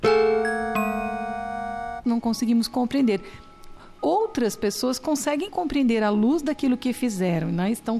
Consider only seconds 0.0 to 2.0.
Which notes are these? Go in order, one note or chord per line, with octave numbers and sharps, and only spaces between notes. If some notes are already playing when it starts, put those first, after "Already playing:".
A3 A#3 G#4 A4 F#5 G#5
G#6
G#3 D#7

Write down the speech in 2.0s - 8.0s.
não conseguimos compreender. Outras pessoas conseguem compreender a luz daquilo que fizeram, né? estão